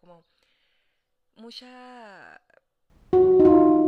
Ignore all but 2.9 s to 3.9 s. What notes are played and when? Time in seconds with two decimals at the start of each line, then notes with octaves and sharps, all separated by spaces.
3.13 F#4
3.40 D#4
3.45 F4